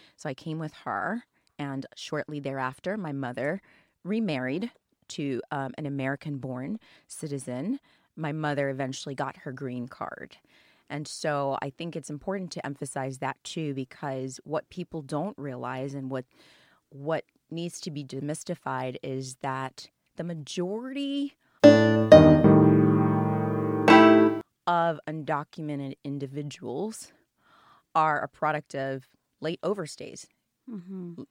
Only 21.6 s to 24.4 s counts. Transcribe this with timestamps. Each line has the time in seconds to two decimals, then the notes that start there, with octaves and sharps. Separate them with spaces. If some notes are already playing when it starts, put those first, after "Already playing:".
21.64 A2 D4
22.12 E2 G2 D#3 D#5
22.44 A2 D#3 G3
23.88 A3 E4 G4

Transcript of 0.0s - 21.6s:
So I came with her, and shortly thereafter, my mother remarried to um, an American born citizen. My mother eventually got her green card. And so I think it's important to emphasize that too, because what people don't realize and what what needs to be demystified is that the majority